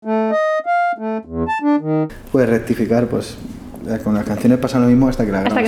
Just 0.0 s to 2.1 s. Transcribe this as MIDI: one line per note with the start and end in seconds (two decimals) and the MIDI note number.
0.05 0.31 57
0.31 0.59 75
0.66 0.92 77
0.98 1.18 57
1.25 1.44 40
1.48 1.58 81
1.62 1.76 62
1.80 2.03 51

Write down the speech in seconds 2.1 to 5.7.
puedes rectificar, pues con las canciones pasa lo mismo hasta que la Hasta que grabas.